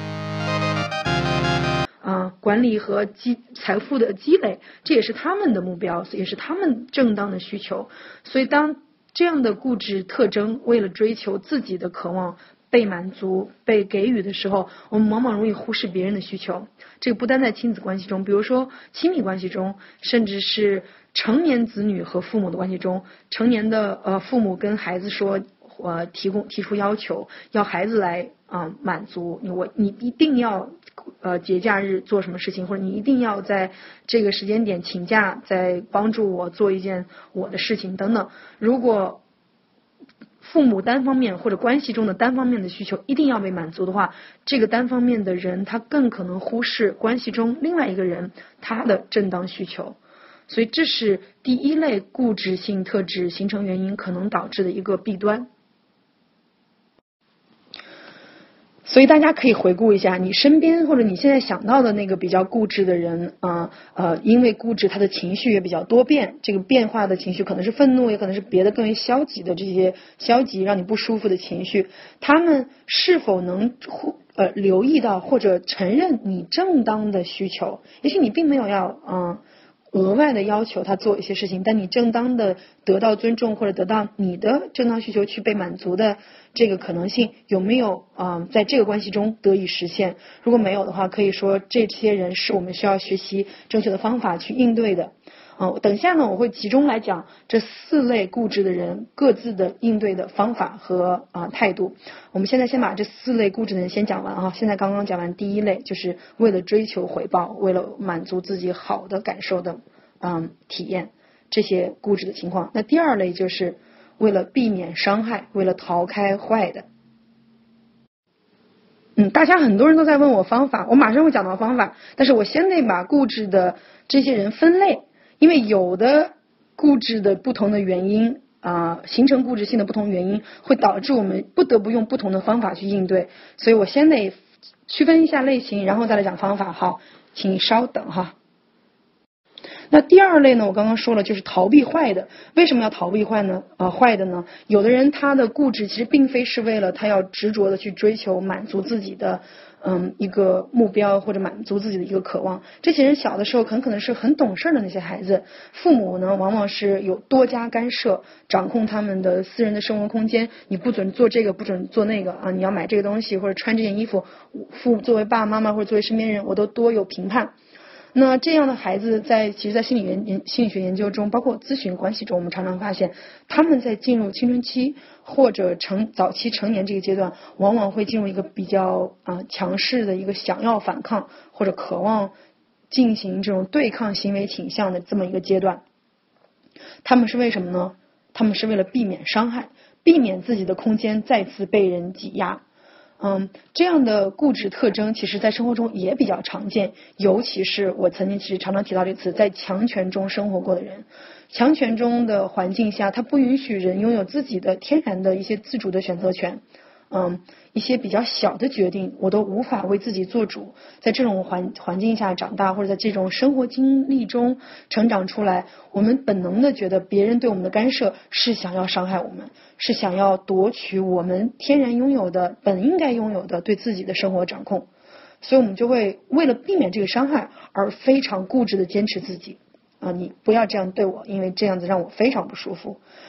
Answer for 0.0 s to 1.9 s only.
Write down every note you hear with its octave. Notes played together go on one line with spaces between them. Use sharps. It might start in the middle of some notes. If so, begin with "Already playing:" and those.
Already playing: G#2 D#3
F5
C5 D#5
C5 D#5
D5 F5
D#5 G5
D2 C3 F3 F5 G#5
D#5 G5
F5 G#5
D#5 G5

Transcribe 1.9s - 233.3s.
啊管理和积财富的积累，这也是他们的目标， 也是他们正当的需求。所以，当这样的固执特征为了追求自己的渴望。被满足、被给予的时候，我们往往容易忽视别人的需求。这个不单在亲子关系中，比如说亲密关系中，甚至是成年子女和父母的关系中，成年的呃父母跟孩子说，呃提供提出要求，要孩子来啊满足你，我你一定要呃节假日做什么事情，或者你一定要在这个时间点请假，在帮助我做一件我的事情等等。如果父母单方面或者关系中的单方面的需求一定要被满足的话，这个单方面的人他更可能忽视关系中另外一个人他的正当需求，所以这是第一类固执性特质形成原因可能导致的一个弊端。所以大家可以回顾一下，你身边或者你现在想到的那个比较固执的人啊，呃，因为固执，他的情绪也比较多变。这个变化的情绪可能是愤怒，也可能是别的更为消极的这些消极让你不舒服的情绪。他们是否能忽呃留意到或者承认你正当的需求？也许你并没有要嗯。额外的要求他做一些事情，但你正当的得到尊重或者得到你的正当需求去被满足的这个可能性有没有啊？在这个关系中得以实现？如果没有的话，可以说这些人是我们需要学习正确的方法去应对的。哦，等下呢，我会集中来讲这四类固执的人各自的应对的方法和啊态度。我们现在先把这四类固执的人先讲完啊。现在刚刚讲完第一类，就是为了追求回报，为了满足自己好的感受的嗯体验这些固执的情况。那第二类就是为了避免伤害，为了逃开坏的。嗯，大家很多人都在问我方法，我马上会讲到方法，但是我先得把固执的这些人分类。因为有的固执的不同的原因啊，形成固执性的不同原因，会导致我们不得不用不同的方法去应对。所以我先得区分一下类型，然后再来讲方法。好，请稍等哈。那第二类呢，我刚刚说了，就是逃避坏的。为什么要逃避坏呢？呃，坏的呢？有的人他的固执其实并非是为了他要执着的去追求满足自己的。嗯，一个目标或者满足自己的一个渴望。这些人小的时候很可能是很懂事的那些孩子，父母呢往往是有多加干涉，掌控他们的私人的生活空间。你不准做这个，不准做那个啊！你要买这个东西或者穿这件衣服，父作为爸爸妈妈或者作为身边人，我都多有评判。那这样的孩子，在其实，在心理研研心理学研究中，包括咨询关系中，我们常常发现，他们在进入青春期或者成早期成年这个阶段，往往会进入一个比较啊强势的一个想要反抗或者渴望进行这种对抗行为倾向的这么一个阶段。他们是为什么呢？他们是为了避免伤害，避免自己的空间再次被人挤压。嗯，这样的固执特征，其实在生活中也比较常见，尤其是我曾经其实常常提到这个词，在强权中生活过的人，强权中的环境下，他不允许人拥有自己的天然的一些自主的选择权。嗯，一些比较小的决定，我都无法为自己做主。在这种环环境下长大，或者在这种生活经历中成长出来，我们本能的觉得别人对我们的干涉是想要伤害我们，是想要夺取我们天然拥有的、本应该拥有的对自己的生活掌控。所以，我们就会为了避免这个伤害而非常固执的坚持自己。啊，你不要这样对我，因为这样子让我非常不舒服。